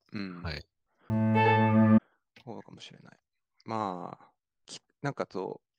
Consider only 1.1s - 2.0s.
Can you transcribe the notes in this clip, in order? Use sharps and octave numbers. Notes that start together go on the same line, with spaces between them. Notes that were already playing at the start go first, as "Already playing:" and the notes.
Already playing: A2 A3
A4